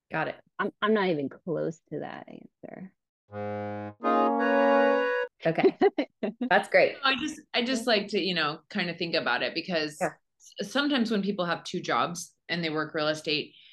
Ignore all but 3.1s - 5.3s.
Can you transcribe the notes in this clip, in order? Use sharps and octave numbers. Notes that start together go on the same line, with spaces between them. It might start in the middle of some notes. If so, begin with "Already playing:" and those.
G#2
A#3 C#4 D#4 F4 G#4
B4 C#5 A#5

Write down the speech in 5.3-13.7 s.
Okay. That's great. I just I just like to, you know, kind of think about it because yeah. sometimes when people have two jobs and they work real estate,